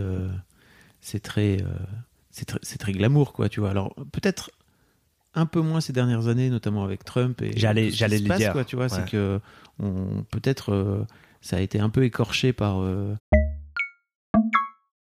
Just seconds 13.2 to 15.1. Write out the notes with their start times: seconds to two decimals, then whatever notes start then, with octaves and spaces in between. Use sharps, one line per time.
13.32 D2 D#5 B6
13.77 F6 C#7
14.34 A3 A#3
14.53 C#6 E6 G#6 C7 C#7